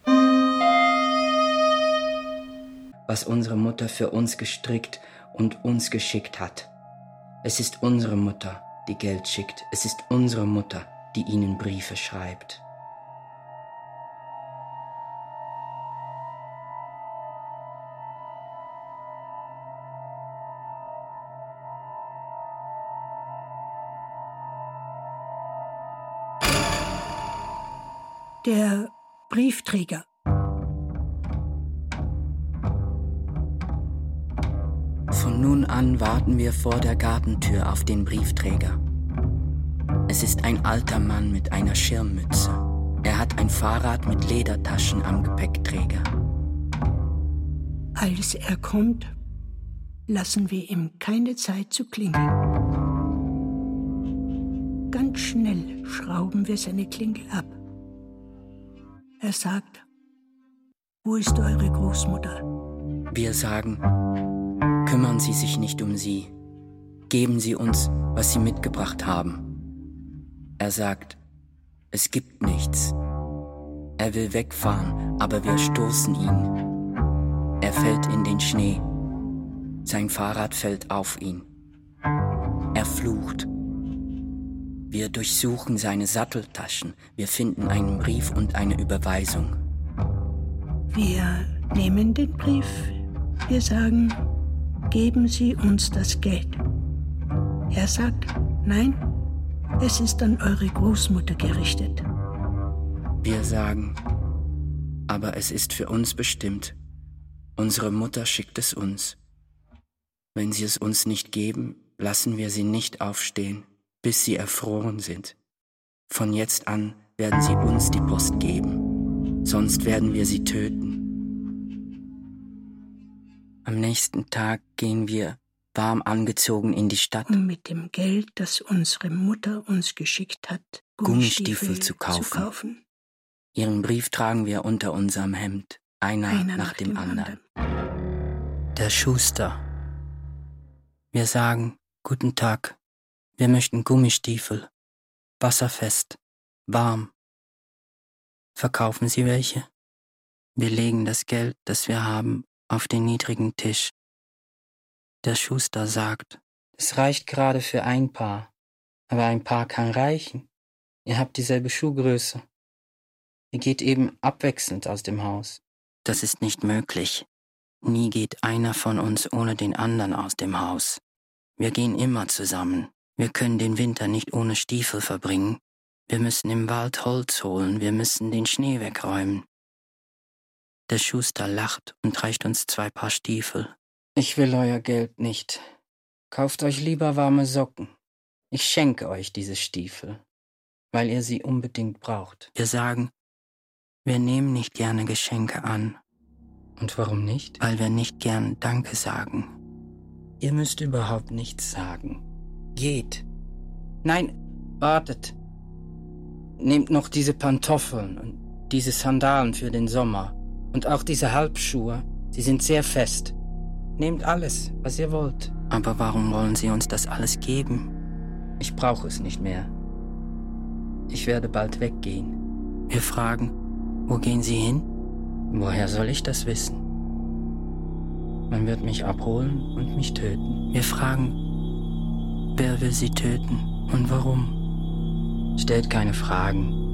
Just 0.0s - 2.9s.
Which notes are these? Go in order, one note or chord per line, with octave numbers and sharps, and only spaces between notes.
C4 D#5
F5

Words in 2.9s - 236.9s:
was unsere Mutter für uns gestrickt und uns geschickt hat. Es ist unsere Mutter, die Geld schickt, es ist unsere Mutter, die Ihnen Briefe schreibt. Der Briefträger. An warten wir vor der Gartentür auf den Briefträger. Es ist ein alter Mann mit einer Schirmmütze. Er hat ein Fahrrad mit Ledertaschen am Gepäckträger. Als er kommt, lassen wir ihm keine Zeit zu klingeln. Ganz schnell schrauben wir seine Klingel ab. Er sagt, wo ist eure Großmutter? Wir sagen, kümmern Sie sich nicht um sie. Geben Sie uns, was Sie mitgebracht haben. Er sagt, es gibt nichts. Er will wegfahren, aber wir stoßen ihn. Er fällt in den Schnee. Sein Fahrrad fällt auf ihn. Er flucht. Wir durchsuchen seine Satteltaschen. Wir finden einen Brief und eine Überweisung. Wir nehmen den Brief. Wir sagen, geben Sie uns das Geld. Er sagt, nein, es ist an eure Großmutter gerichtet. Wir sagen, aber es ist für uns bestimmt. Unsere Mutter schickt es uns. Wenn sie es uns nicht geben, lassen wir sie nicht aufstehen bis sie erfroren sind. Von jetzt an werden sie uns die Post geben, sonst werden wir sie töten. Am nächsten Tag gehen wir, warm angezogen, in die Stadt, um mit dem Geld, das unsere Mutter uns geschickt hat, Gummistiefel, Gummistiefel zu, kaufen. zu kaufen. Ihren Brief tragen wir unter unserem Hemd, einer, Einer nach, dem, anderen. Der Schuster. Wir sagen, guten Tag, wir möchten Gummistiefel, wasserfest, warm. Verkaufen Sie welche? Wir legen das Geld, das wir haben, auf den niedrigen Tisch. Der Schuster sagt, es reicht gerade für ein Paar, aber ein Paar kann reichen. Ihr habt dieselbe Schuhgröße. Ihr geht eben abwechselnd aus dem Haus. Das ist nicht möglich. Nie geht einer von uns ohne den anderen aus dem Haus. Wir gehen immer zusammen. Wir können den Winter nicht ohne Stiefel verbringen. Wir müssen im Wald Holz holen, wir müssen den Schnee wegräumen. Der Schuster lacht und reicht uns zwei Paar Stiefel. Ich will euer Geld nicht. Kauft euch lieber warme Socken. Ich schenke euch diese Stiefel, weil ihr sie unbedingt braucht. Wir sagen, wir nehmen nicht gerne Geschenke an. Und warum nicht? Weil wir nicht gern Danke sagen. Ihr müsst überhaupt nichts sagen. Geht. Nein, wartet. Nehmt noch diese Pantoffeln und diese Sandalen für den Sommer und auch diese Halbschuhe. Sie sind sehr fest. Nehmt alles, was ihr wollt. Aber warum wollen Sie uns das alles geben? Ich brauche es nicht mehr. Ich werde bald weggehen. Wir fragen, wo gehen Sie hin? Woher soll ich das wissen? Man wird mich abholen und mich töten. Wir fragen, Wer will sie töten und warum? Stellt keine Fragen,